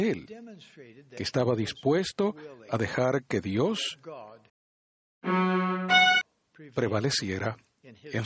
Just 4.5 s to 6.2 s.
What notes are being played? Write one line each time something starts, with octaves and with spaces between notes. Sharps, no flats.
F#3
F#5